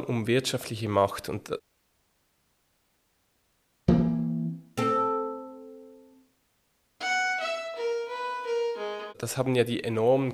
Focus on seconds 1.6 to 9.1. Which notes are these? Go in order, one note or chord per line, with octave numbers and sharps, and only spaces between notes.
E3 A#3 C4
C4 A4
F#5
E5
A#4
B4
A#4
G#3